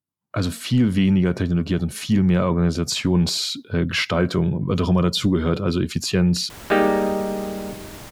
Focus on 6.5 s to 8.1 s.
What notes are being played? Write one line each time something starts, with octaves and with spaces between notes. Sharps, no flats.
G3 G#3 A#3 D#4 G4